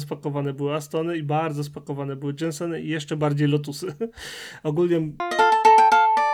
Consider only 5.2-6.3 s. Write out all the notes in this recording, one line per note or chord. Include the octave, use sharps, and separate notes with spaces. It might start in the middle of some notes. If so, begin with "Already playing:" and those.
Already playing: F4
D#5
A4 F5
A5
A4 A#5
G5
A4 F5
D5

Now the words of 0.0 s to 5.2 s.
spakowane były Astony i bardzo spakowane były Jenseny i jeszcze bardziej Lotusy. Ogólnie